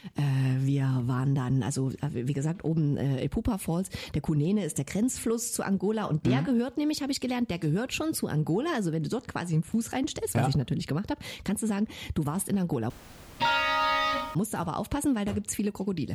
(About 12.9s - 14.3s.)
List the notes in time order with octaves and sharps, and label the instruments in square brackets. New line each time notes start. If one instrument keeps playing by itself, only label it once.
[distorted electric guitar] C#4 [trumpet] D#5 [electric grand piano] A#5 F6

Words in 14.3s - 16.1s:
Musst du aber aufpassen, weil da gibt's viele Krokodile.